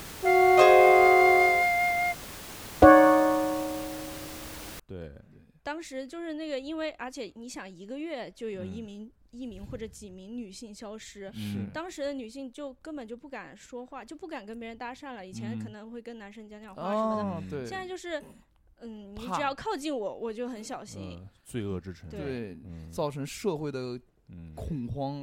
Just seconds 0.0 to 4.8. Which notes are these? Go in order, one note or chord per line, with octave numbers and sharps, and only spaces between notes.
F#4 F5
G#4 C5 D#5
D#4 C#5 D5 F#5